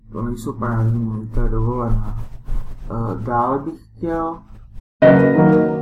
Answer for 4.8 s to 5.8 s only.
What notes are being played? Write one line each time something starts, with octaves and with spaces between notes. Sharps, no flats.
C#3 F#3 A#3 B4 D#5
D#3 F#3 A#3